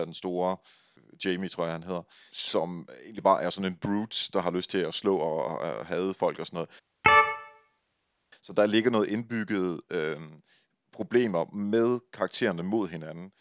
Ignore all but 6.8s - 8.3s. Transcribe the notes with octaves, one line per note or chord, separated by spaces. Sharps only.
A4 D5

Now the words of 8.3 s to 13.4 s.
Så der ligger noget indbygget øh, problemer med karaktererne mod hinanden.